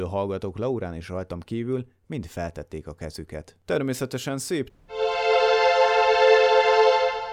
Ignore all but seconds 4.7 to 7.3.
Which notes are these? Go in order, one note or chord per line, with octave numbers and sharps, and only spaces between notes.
A4 C5 F5 A5